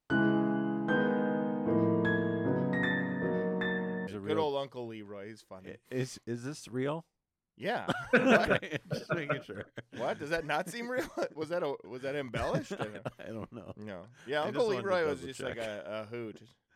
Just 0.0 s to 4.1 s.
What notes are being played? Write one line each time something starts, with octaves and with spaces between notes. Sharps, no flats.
C#3 E3 G#3 F#6
D#3 G#3 B3 D#4 G6
A2 F3 A#3 D#4
G#6
C#3 F#3 B3 D#4
A#6
A6
F#3 A#3 D#4
A6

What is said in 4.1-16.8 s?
a good real- old Uncle Leroy. He's funny. Is is this real? Yeah. Just making sure. What does that not seem real? Was that a, was that embellished? or? I don't know. No. Yeah, I Uncle just Leroy was double just like a, a hoot.